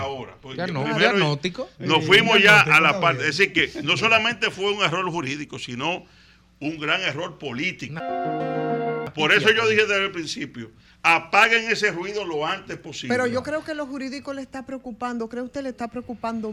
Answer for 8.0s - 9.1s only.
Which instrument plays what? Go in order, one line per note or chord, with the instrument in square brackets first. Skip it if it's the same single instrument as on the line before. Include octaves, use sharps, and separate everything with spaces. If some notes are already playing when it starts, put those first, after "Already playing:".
Already playing: [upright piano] C4 [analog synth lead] F5
[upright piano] F#4
D#3
C4
D#3
A#3
D#3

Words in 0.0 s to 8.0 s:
ahora. Porque no, primero diagnóstico. Nos fuimos ya a la parte. Es decir, que no solamente fue un error jurídico, sino un gran error político.